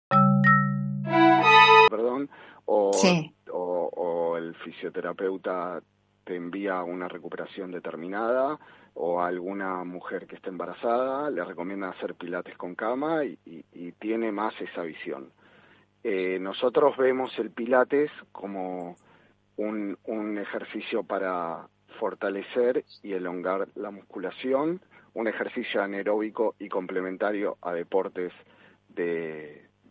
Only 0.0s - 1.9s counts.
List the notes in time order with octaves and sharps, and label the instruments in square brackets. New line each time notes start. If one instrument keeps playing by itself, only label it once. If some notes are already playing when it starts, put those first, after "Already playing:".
[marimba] C#3 G3 E6
E6 A#6
[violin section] E4 F#5
A4 B5 D#6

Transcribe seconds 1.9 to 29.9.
perdón, o, o, el fisioterapeuta te envía una recuperación determinada, o a alguna mujer que esté embarazada le recomienda hacer pilates con cama y, tiene más esa visión. Eh, nosotros vemos el pilates como un, un ejercicio para fortalecer y elongar la musculación, un ejercicio anaeróbico y complementario a deportes de,